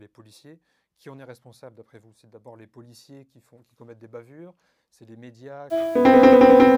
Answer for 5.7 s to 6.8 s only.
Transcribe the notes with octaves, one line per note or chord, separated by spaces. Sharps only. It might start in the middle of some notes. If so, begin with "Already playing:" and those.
Already playing: E4
B3
C4
B3
C4
B3
C4
B3
C4